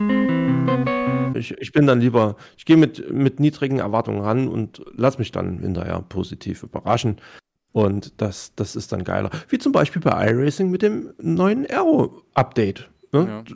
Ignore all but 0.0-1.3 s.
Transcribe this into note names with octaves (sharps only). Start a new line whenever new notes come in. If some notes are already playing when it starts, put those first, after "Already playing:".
Already playing: G#3
C4
E3
C3
B3 C5
B3 C#5
C3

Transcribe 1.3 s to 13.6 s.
Ich, ich bin dann lieber, ich gehe mit, mit niedrigen Erwartungen ran und lass mich dann hinterher positiv überraschen. Und das, das ist dann geiler. Wie zum Beispiel bei iRacing mit dem neuen Aero-Update. Ne?